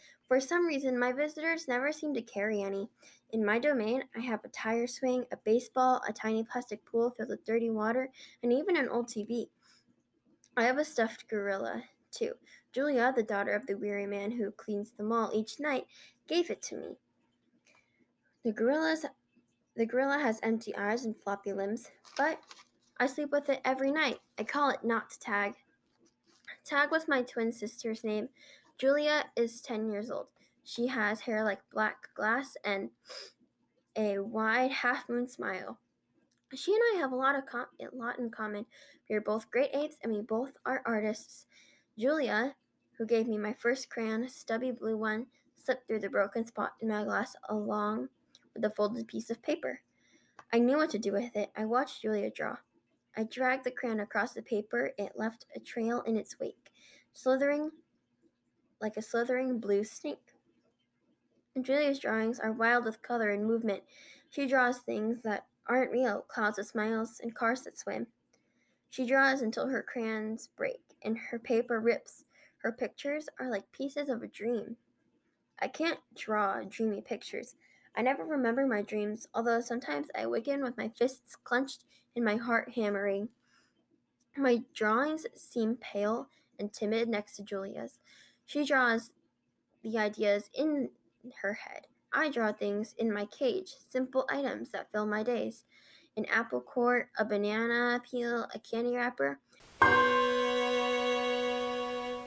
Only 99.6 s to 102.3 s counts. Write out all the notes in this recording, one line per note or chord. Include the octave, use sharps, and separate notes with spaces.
B3 C#5 C6 G6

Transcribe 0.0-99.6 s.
For some reason, my visitors never seem to carry any. In my domain, I have a tire swing, a baseball, a tiny plastic pool filled with dirty water, and even an old TV. I have a stuffed gorilla, too. Julia, the daughter of the weary man who cleans the mall each night, gave it to me. The gorilla's the gorilla has empty eyes and floppy limbs, but I sleep with it every night. I call it not to Tag. Tag was my twin sister's name. Julia is 10 years old. She has hair like black glass and a wide half moon smile. She and I have a lot of com- a lot in common. We are both great apes and we both are artists. Julia, who gave me my first crayon, a stubby blue one, slipped through the broken spot in my glass along with a folded piece of paper. I knew what to do with it. I watched Julia draw. I dragged the crayon across the paper. It left a trail in its wake, slithering like a slithering blue snake. Julia's drawings are wild with color and movement. She draws things that aren't real clouds that smiles and cars that swim. She draws until her crayons break and her paper rips. Her pictures are like pieces of a dream. I can't draw dreamy pictures. I never remember my dreams, although sometimes I waken with my fists clenched and my heart hammering. My drawings seem pale and timid next to Julia's. She draws the ideas in her head. I draw things in my cage, simple items that fill my days. An apple core, a banana peel, a candy wrapper.